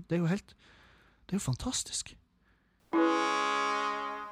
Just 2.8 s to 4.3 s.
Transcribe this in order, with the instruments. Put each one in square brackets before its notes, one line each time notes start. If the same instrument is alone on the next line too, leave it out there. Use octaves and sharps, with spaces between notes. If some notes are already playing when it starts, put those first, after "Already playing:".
[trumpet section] G#3 C#4 [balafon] E4 B4